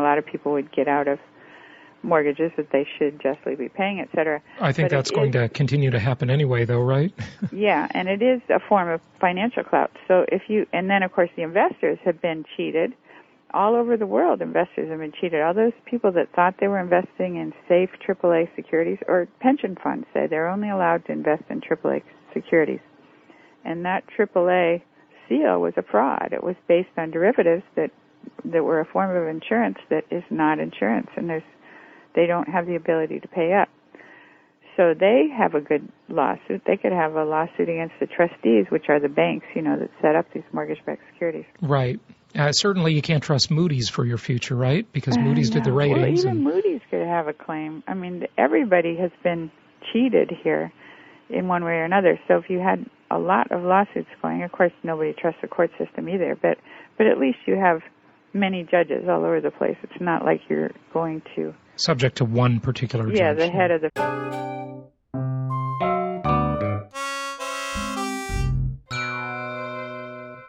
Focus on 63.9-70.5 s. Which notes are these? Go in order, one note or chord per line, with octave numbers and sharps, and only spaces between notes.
C3 D4 G#4 A5 F#6 G#6
G5
C3
C6
F#3 D#5 F5 E6
D2 B3 D5 F#5 D6
G#2
C#4
C#4 C5 E5
G#3 C4
G4
F#1 C2
B2 C5 E6 F#6 D7